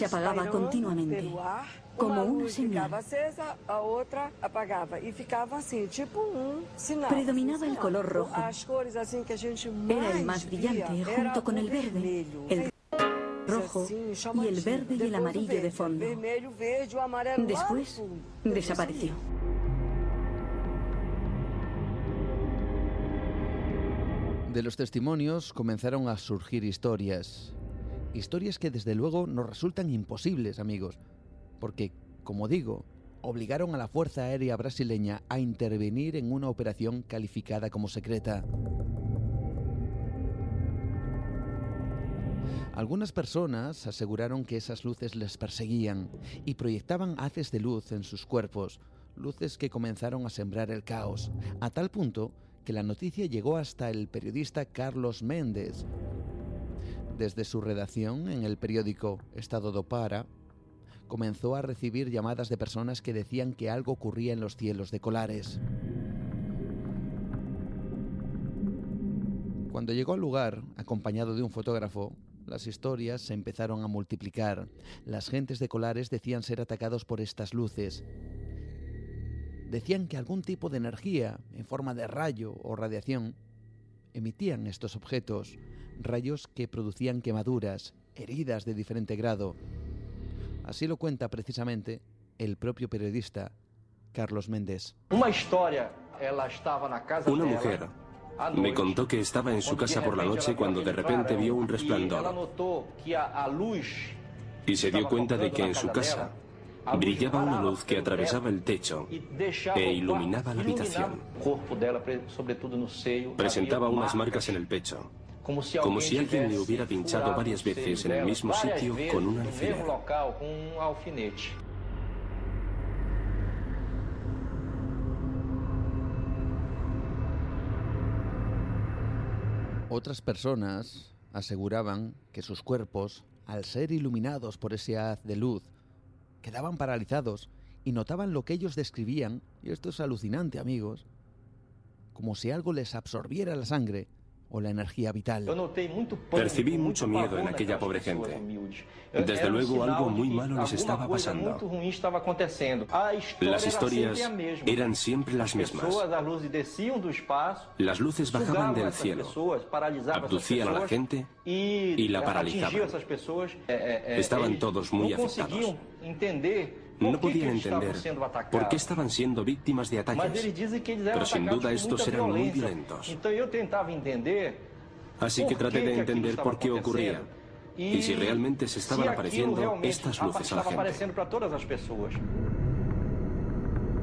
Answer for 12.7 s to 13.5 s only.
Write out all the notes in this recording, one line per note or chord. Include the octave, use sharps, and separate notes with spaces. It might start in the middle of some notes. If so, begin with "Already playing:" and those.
D#4
G#3 B3 C#4 F4 G#4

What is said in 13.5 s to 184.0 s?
rojo y el verde y el amarillo de fondo. Después desapareció. De los testimonios comenzaron a surgir historias. Historias que desde luego nos resultan imposibles, amigos. Porque, como digo, obligaron a la Fuerza Aérea Brasileña a intervenir en una operación calificada como secreta. Algunas personas aseguraron que esas luces les perseguían y proyectaban haces de luz en sus cuerpos, luces que comenzaron a sembrar el caos, a tal punto que la noticia llegó hasta el periodista Carlos Méndez. Desde su redacción en el periódico Estado do Para, comenzó a recibir llamadas de personas que decían que algo ocurría en los cielos de Colares. Cuando llegó al lugar, acompañado de un fotógrafo, las historias se empezaron a multiplicar. Las gentes de Colares decían ser atacados por estas luces. Decían que algún tipo de energía, en forma de rayo o radiación, emitían estos objetos, rayos que producían quemaduras, heridas de diferente grado. Así lo cuenta precisamente el propio periodista Carlos Méndez. Casa Una dela, mujer me contó que estaba en su casa por la noche cuando de repente vio un resplandor y se dio cuenta de que en su casa brillaba una luz que atravesaba el techo e iluminaba la habitación. Presentaba unas marcas en el pecho, como si, alguien le hubiera pinchado varias veces en el mismo sitio con un alfiler. Otras personas aseguraban que sus cuerpos, al ser iluminados por ese haz de luz, quedaban paralizados y notaban lo que ellos describían, y esto es alucinante amigos, como si algo les absorbiera la sangre o la energía vital. Percibí mucho miedo en aquella pobre gente. Desde luego, algo muy malo les estaba pasando. Las historias eran siempre las As mismas. Las luces bajaban del cielo, abducían a la gente e, y la paralizaban. Estaban todos muy por No podían entender por qué estaban siendo víctimas de ataques. Pero sin duda estos eran muy violentos. Así que traté de entender por qué ocurría y si realmente se estaban apareciendo estas luces a la gente.